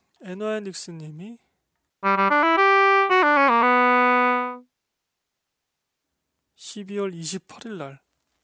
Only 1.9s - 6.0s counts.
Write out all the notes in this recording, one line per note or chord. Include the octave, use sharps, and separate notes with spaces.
G3
G3
D4
E4
G4
F#4
D4
C#4
A#3
B3